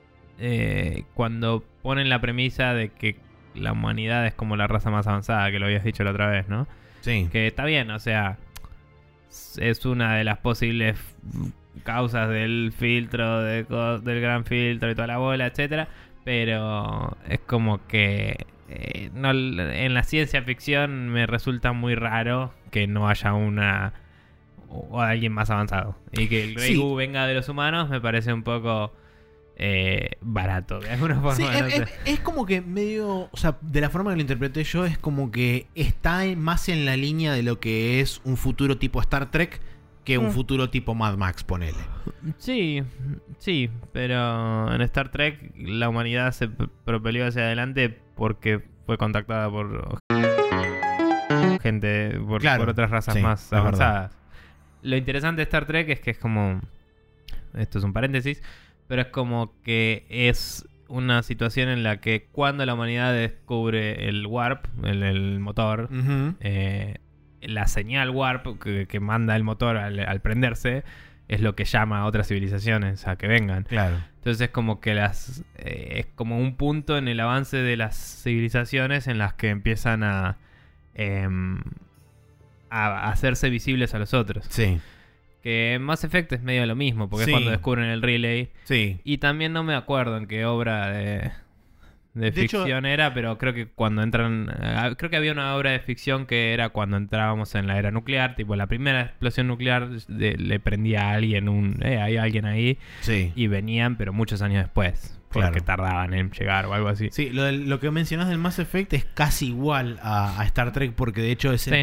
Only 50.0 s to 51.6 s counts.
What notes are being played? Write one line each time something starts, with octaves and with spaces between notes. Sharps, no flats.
A#2
C#5
G#4
F#2
B6
G#5
E4
G5
D3
F#3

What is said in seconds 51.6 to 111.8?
gente, por, Claro, por otras razas sí, más avanzadas. Lo interesante de Star Trek es que es como, esto es un paréntesis, pero es como que es una situación en la que cuando la humanidad descubre el warp, el, el motor, eh, la señal warp que, que manda el motor al, al prenderse es lo que llama a otras civilizaciones a que vengan. Claro. Entonces es como que las eh, es como un punto en el avance de las civilizaciones en las que empiezan a em, a hacerse visibles a los otros. Sí. Que en Mass Effect es medio lo mismo, porque Sí. es cuando descubren el relay. Sí. Y también no me acuerdo en qué obra de, de De hecho- ficción era, pero creo que cuando entran. eh, creo que había una obra de ficción que era cuando entrábamos en la era nuclear. Tipo, la primera explosión nuclear de- le prendía a alguien un. Eh, hay alguien ahí. Sí. Y venían, pero muchos años después. Porque Claro. tardaban en llegar o algo así. Sí, lo, del- lo que mencionás del Mass Effect es casi igual a, a Star Trek porque de hecho es el Sí.